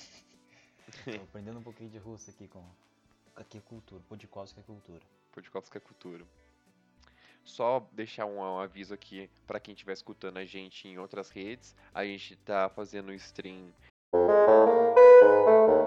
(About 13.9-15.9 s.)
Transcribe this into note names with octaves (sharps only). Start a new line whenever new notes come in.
F2
G#3
A2
A#3
B4
G#2
A3
D#2